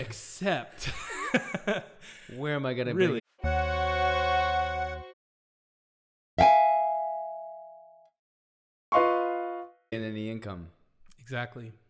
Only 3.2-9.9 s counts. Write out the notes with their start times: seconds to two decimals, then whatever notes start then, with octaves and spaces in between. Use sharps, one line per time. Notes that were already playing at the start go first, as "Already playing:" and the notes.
3.44 D#2 F#4 C5 C#5 F#5 C#6
6.39 E5 F5 G5 G#5
8.92 F4 B4 D#5 F5 C6 C#6